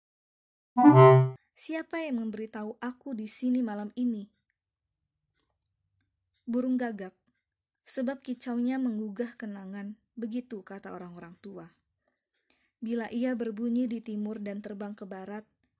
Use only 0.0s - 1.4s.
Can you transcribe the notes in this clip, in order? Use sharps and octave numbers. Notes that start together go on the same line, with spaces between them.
B3
D4
C3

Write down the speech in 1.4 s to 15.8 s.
siapa yang memberitahu aku di sini malam ini? Burung gagak, sebab kicaunya menggugah kenangan, begitu kata orang-orang tua. Bila ia berbunyi di timur dan terbang ke barat,